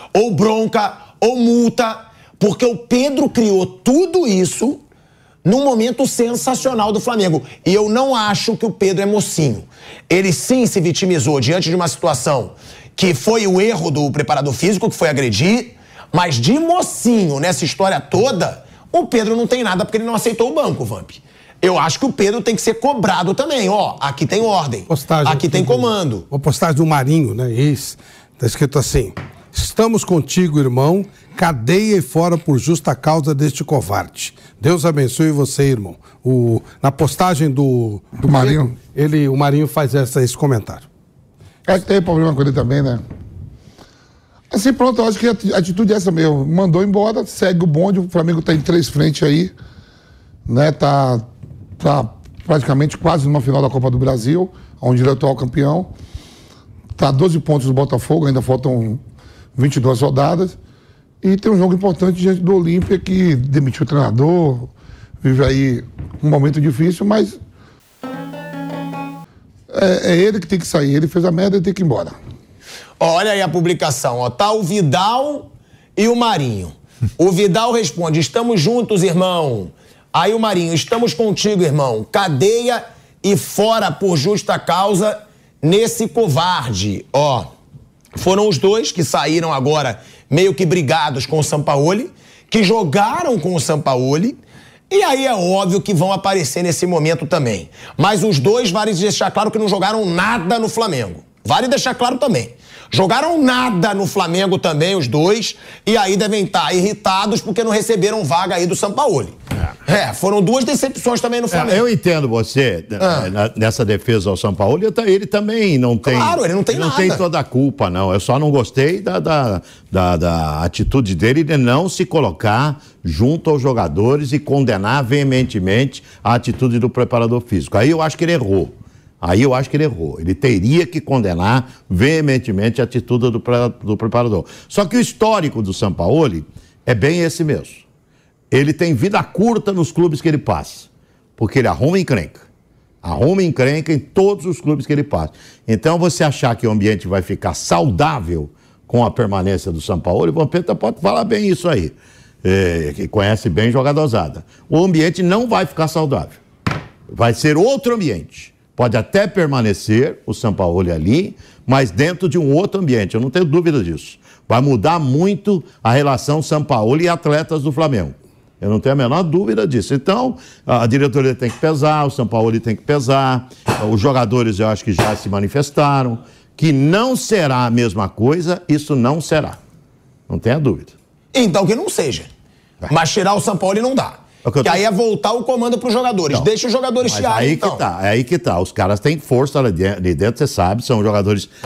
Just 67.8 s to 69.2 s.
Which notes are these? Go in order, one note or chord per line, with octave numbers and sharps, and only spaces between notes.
C4
E3 C#4
D4
C#4
D4
C#4
C#4